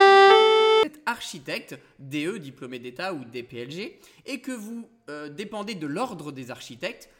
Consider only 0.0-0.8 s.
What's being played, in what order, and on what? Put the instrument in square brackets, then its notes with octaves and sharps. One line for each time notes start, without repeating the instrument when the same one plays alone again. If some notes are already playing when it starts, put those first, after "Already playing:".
Already playing: [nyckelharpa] G4
A4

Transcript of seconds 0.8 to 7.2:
êtes architecte, DE, diplômé d'État ou DPLG, et que vous euh, dépendez de l'ordre des architectes,